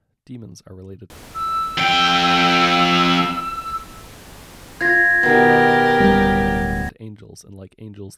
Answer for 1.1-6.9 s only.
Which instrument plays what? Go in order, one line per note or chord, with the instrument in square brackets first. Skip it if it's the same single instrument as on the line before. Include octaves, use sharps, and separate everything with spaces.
[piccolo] E6
[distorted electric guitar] F2 G5
[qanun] F4 [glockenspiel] G#6 A#6
[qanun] B2 D#3 [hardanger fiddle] G4 A#4
[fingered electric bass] D1 G3 C#4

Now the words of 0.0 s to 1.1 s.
Demons are related